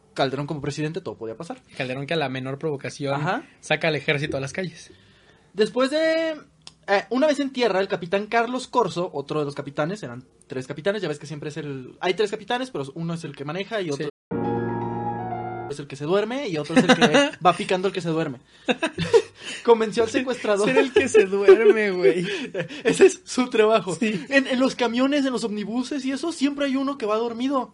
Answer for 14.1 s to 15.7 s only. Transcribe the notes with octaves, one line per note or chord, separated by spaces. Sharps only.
A#1 A#2 F#3 C#4 A#4
G#5
G#5
A#5
A#5
G#5
G#5
F#5
F5